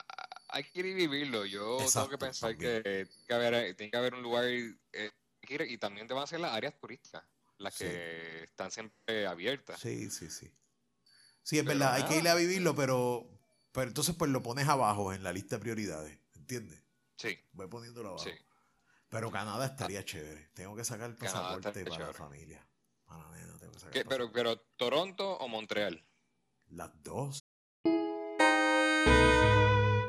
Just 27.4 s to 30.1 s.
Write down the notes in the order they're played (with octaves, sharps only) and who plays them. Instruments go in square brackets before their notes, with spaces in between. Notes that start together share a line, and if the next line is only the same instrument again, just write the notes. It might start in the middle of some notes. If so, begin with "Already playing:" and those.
[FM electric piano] E4 [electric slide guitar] G#4
[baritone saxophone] D#4 [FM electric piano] C5 G5 A#5
[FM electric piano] C2 A4 [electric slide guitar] B2 A3 B3 [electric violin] B4
[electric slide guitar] G#2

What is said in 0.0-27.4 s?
hay que ir y vivirlo. Yo tengo que pensar que, tiene que, haber, tiene que haber un lugar eh, y también te van a ser las áreas turísticas, las que están siempre abiertas. Sí, sí, sí. Sí, es verdad, hay que ir a vivirlo, pero, pero entonces pues lo pones abajo en la lista de prioridades, ¿entiendes? Sí. Voy poniéndolo abajo. Sí. Pero Canadá estaría chévere. Tengo que sacar el pasaporte para la familia. Para la nena, tengo que sacar pero, pero, ¿Toronto o Montreal? Las dos.